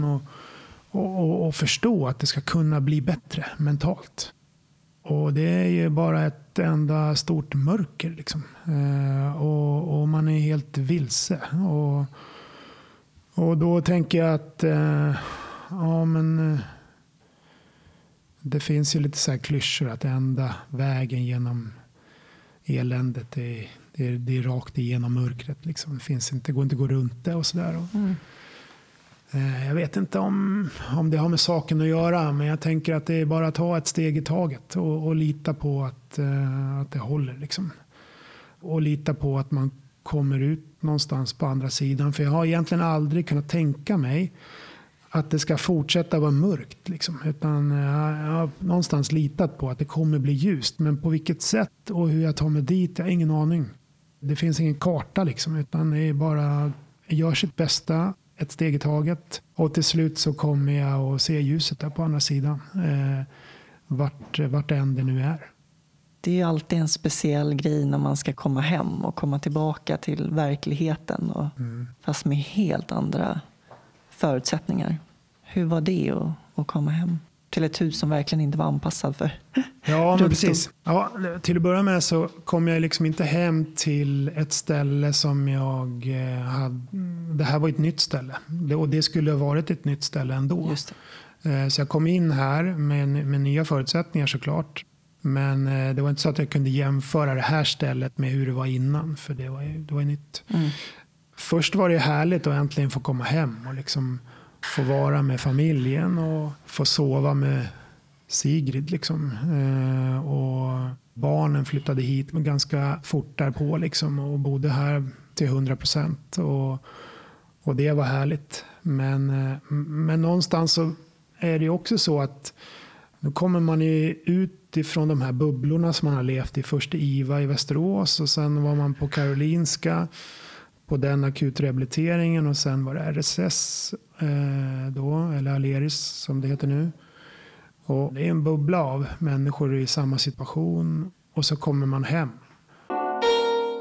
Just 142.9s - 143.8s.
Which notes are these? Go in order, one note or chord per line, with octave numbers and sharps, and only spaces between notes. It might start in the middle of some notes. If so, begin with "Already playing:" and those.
Already playing: A3 C4 D4 F#4
A#4